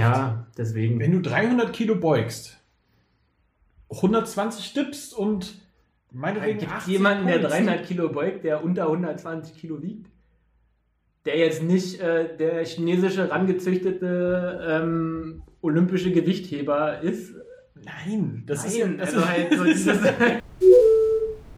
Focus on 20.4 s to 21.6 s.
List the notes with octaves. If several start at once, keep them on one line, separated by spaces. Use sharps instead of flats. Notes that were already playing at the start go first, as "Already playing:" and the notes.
F#4
B4
A4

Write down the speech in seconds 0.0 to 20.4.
ja, deswegen. Wenn du 300 Kilo beugst, 120 dippst und meinetwegen Gibt 80 jemanden, der pulst, 300 Kilo beugt, der unter 120 Kilo wiegt? Der jetzt nicht äh, der chinesische rangezüchtete ähm, olympische Gewichtheber ist. Nein, das ist, Nein, das also ist halt so dieses